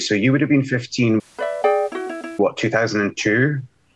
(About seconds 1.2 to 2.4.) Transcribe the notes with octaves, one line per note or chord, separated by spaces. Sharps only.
B4 D5 E5
G#4 D5 G5
E4 F#4
E4
E4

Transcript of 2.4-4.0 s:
What 2002?